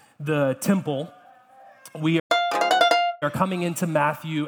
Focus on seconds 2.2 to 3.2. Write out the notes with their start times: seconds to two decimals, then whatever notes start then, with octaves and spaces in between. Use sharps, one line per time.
2.31 F5
2.51 C#3 F3 G#3
2.61 F5
2.71 F#5
2.81 F5
2.91 F5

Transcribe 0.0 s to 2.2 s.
the temple. We